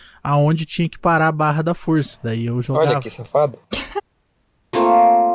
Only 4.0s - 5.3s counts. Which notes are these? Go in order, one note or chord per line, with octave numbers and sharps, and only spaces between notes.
A3 A#3 C4 F4